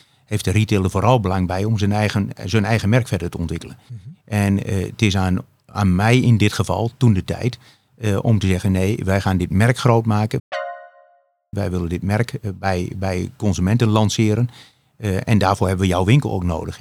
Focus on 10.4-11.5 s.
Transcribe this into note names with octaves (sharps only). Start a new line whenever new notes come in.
C#5 D#5 F5 C6 F#6 A#6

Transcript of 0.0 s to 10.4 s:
heeft de retailer vooral belang bij om zijn eigen, zijn eigen merk verder te ontwikkelen. Mm -hmm. En uh, het is aan, aan mij in dit geval, toen de tijd, uh, om te zeggen nee, wij gaan dit merk groot maken.